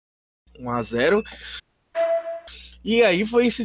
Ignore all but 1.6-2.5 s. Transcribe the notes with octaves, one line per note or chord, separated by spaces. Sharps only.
E5